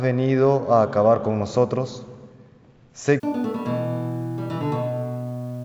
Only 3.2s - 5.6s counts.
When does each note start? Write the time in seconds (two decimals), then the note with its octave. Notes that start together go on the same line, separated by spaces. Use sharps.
3.23 D4
3.34 B3
3.44 A3
3.54 G3
3.65 B2 E3
4.38 G3
4.50 E3
4.61 D3
4.72 B2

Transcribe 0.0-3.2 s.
venido a acabar con nosotros? Sé